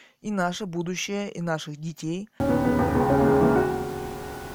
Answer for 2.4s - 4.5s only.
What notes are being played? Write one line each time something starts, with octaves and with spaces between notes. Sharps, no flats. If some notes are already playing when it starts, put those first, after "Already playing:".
Already playing: D#2 A#2 C#4
D#3 B3
E1 B3
D#2 B3
C#2 B3
C#3 C#4
A#3
E3 G#3
E3 A#3
F#4